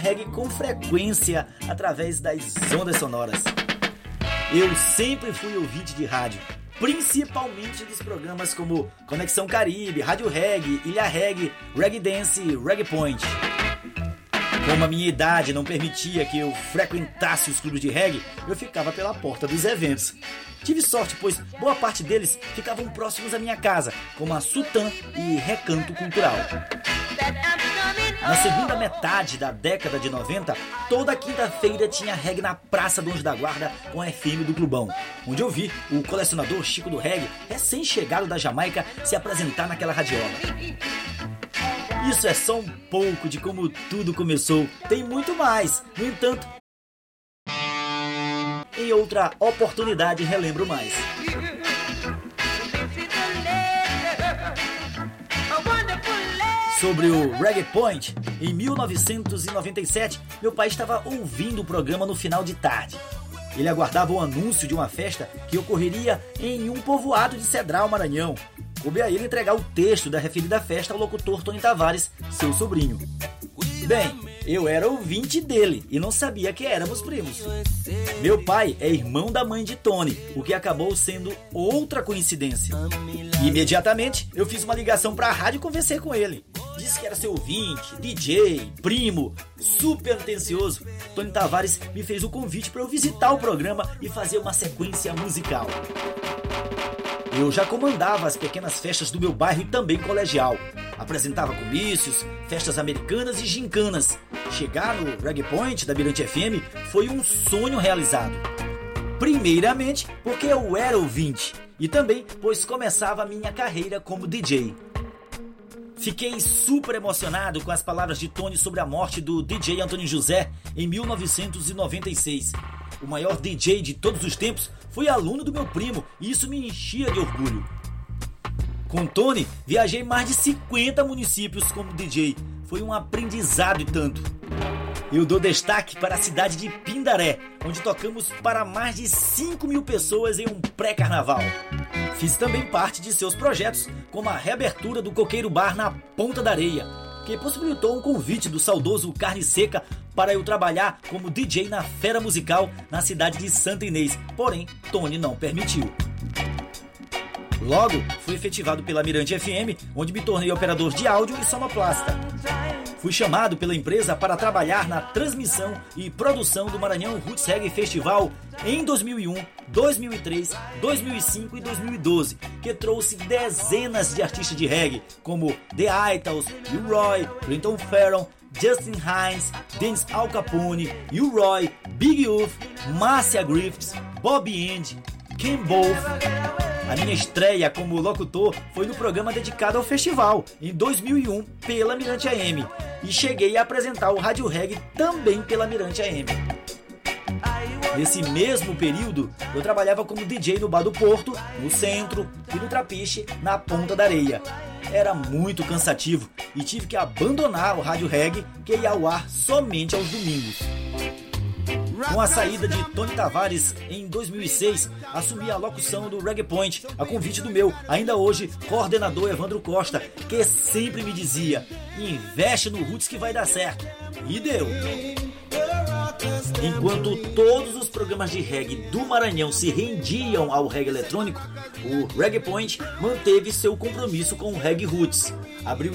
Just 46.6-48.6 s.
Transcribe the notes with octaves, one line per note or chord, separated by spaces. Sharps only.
D3 D4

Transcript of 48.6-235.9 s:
em outra oportunidade relembro mais. Sobre o Reggae Point, em 1997, meu pai estava ouvindo o programa no final de tarde. Ele aguardava o anúncio de uma festa que ocorreria em um povoado de Cedral, Maranhão. Coube a ele entregar o texto da referida festa ao locutor Tony Tavares, seu sobrinho. Bem, eu era ouvinte dele e não sabia que éramos primos. Meu pai é irmão da mãe de Tony, o que acabou sendo outra coincidência. Imediatamente eu fiz uma ligação para a rádio e com ele. Disse que era seu ouvinte, DJ, primo, super atencioso. Tony Tavares me fez o convite para eu visitar o programa e fazer uma sequência musical. Eu já comandava as pequenas festas do meu bairro e também colegial. Apresentava comícios, festas americanas e gincanas. Chegar no Reggae Point da Mirante FM foi um sonho realizado. Primeiramente, porque eu era ouvinte, e também pois começava a minha carreira como DJ. Fiquei super emocionado com as palavras de Tony sobre a morte do DJ Antônio José em 1996. O maior DJ de todos os tempos foi aluno do meu primo e isso me enchia de orgulho. Com Tony, viajei mais de 50 municípios como DJ. Foi um aprendizado e tanto. Eu dou destaque para a cidade de Pindaré, onde tocamos para mais de 5 mil pessoas em um pré-carnaval. Fiz também parte de seus projetos, como a reabertura do Coqueiro Bar na Ponta da Areia, que possibilitou um convite do saudoso Carne Seca para eu trabalhar como DJ na Fera Musical na cidade de Santa Inês, porém Tony não permitiu. Logo, fui efetivado pela Mirante FM, onde me tornei operador de áudio e sonoplasta. Fui chamado pela empresa para trabalhar na transmissão e produção do Maranhão Roots Reggae Festival em 2001, 2003, 2005 e 2012, que trouxe dezenas de artistas de reggae, como The Itals, U Roy, Clinton Farron, Justin Hines, Dennis Al Capone, U Roy, Big Youth, Marcia Griffiths, Bobby End, Ken Wolf. A minha estreia como locutor foi no programa dedicado ao festival, em 2001, pela Mirante AM, e cheguei a apresentar o Rádio Reggae também pela Mirante AM. Nesse mesmo período, eu trabalhava como DJ no Bar do Porto, no centro e no Trapiche, na Ponta da Areia. Era muito cansativo e tive que abandonar o Rádio Reggae, que ia ao ar somente aos domingos. Com a saída de Tony Tavares em 2006, assumi a locução do Reggae Point, a convite do meu, ainda hoje, coordenador Evandro Costa, que sempre me dizia: investe no Roots que vai dar certo. E deu. Enquanto todos os programas de reggae do Maranhão se rendiam ao reggae eletrônico, o Reggae Point manteve seu compromisso com o reggae roots, abriu